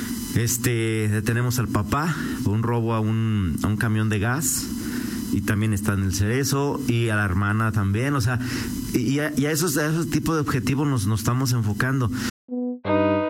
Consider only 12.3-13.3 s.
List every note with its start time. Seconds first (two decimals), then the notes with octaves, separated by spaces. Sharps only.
12.50 B3
12.85 G2 D#4 B4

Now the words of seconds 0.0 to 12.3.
este, detenemos al papá por un robo a un, a un camión de gas y también está en el cerezo y a la hermana también, o sea, y a, esos, a esos tipos de objetivos nos, estamos enfocando.